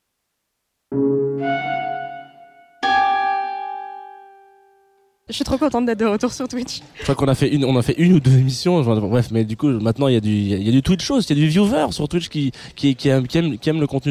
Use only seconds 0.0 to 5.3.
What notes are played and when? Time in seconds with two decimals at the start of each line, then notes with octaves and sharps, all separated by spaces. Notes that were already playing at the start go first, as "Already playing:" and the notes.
0.92 C#3
1.40 F5 F#5
2.83 G4 G#5 D6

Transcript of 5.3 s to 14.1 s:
Je suis trop contente d'être de retour sur Twitch. Je crois qu'on a fait une, on a fait une ou deux émissions. Bref, mais du coup, maintenant il y a du, il y a du Twitch show, il y a du viewer sur Twitch qui, qui, qui, aime, qui, aime, le contenu